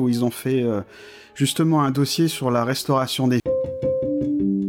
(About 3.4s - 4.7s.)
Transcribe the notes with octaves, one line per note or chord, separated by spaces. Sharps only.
C5
C5
C5
D4
D4
G3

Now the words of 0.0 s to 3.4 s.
où ils ont fait euh, justement un dossier sur la restauration des